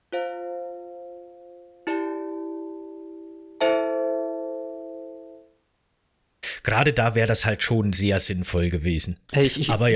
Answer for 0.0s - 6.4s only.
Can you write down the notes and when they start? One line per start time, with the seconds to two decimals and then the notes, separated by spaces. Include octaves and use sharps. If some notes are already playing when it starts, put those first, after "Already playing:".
0.12 F4 C5 F5
1.87 E4 G4 D5 A5
3.61 E4 A4 C5 E5 A5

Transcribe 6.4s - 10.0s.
Gerade da wäre das halt schon sehr sinnvoll gewesen. Ich, ich, Aber ja.